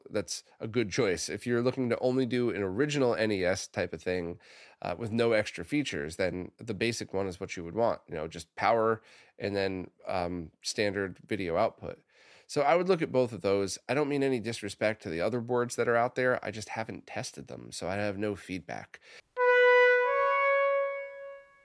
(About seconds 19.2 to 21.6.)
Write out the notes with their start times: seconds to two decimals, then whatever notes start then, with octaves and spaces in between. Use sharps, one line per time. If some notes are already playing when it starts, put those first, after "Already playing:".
19.39 B4
20.06 C#5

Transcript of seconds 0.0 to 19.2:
That's a good choice. If you're looking to only do an original NES type of thing uh, with no extra features, then the basic one is what you would want. You know, just power and then um, standard video output. So I would look at both of those. I don't mean any disrespect to the other boards that are out there. I just haven't tested them, so I have no feedback.